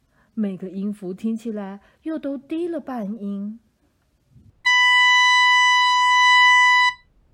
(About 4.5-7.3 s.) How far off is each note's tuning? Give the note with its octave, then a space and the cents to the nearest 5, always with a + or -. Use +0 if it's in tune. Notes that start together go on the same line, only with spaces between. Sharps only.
B5 +10